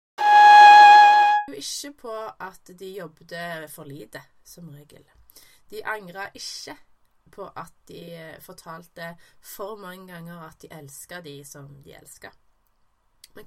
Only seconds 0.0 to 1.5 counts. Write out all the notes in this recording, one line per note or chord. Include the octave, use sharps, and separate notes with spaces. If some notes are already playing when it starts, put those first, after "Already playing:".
G#5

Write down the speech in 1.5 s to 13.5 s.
jo ikke på at de jobbet for lite, som regel. De angrer ikke på at de fortalte for mange ganger at de elsker de som de elsker. Men